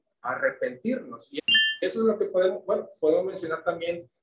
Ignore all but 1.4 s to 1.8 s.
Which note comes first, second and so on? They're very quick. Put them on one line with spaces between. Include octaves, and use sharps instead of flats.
F7 G7 A6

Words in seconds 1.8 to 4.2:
eso es lo que podemos, bueno, puedo mencionar también